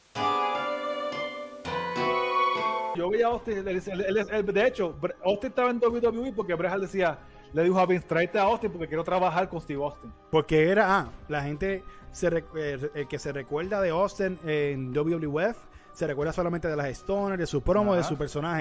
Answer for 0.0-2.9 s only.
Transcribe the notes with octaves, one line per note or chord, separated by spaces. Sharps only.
C3 B3 D4 G#4 D6
D5 F5
C6
F2 B4
B3 C4 F#4 E5 C#6
A3 C5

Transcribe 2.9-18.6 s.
Yo veía a Austin. él- él- él- él- de hecho, Austin estaba en WWE porque Bret Hart decía, le dijo a Vince, tráete a Austin porque quiero trabajar con Steve Austin. Porque era, ah, la gente, se eh, el que se recuerda de Austin en WWF, se recuerda solamente de las Stoner, de su promo, de su personaje.